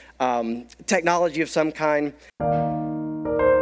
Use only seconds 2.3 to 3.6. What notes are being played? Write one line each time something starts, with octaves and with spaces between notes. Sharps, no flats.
D#3 A#3 D#4 D5 F5
A#4 D5
C5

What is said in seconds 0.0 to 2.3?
um, technology of some kind.